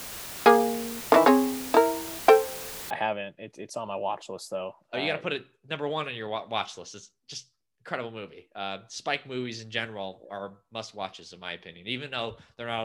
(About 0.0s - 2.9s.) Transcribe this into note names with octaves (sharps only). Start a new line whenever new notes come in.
A#3 G#4 G#5
D#3 E3 E4
C4 G#4 C#5
E4 A#4
A4 C5 G5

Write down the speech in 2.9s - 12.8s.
I haven't. It, it's on my watch list though. Oh, you got to uh, put it number one on your watch list. It's just incredible movie. Uh, Spike movies in general are must watches in my opinion, even though they're not